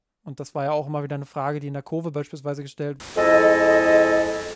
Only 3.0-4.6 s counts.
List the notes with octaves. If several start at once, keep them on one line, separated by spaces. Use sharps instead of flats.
F2 G#3 E4 A4 D#5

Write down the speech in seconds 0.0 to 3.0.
und das war ja auch immer wieder eine Frage, die in der Kurve beispielsweise gestellt